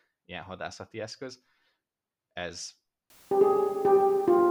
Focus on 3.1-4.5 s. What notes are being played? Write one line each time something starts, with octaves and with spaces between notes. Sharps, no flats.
G4
G#4
G4
F4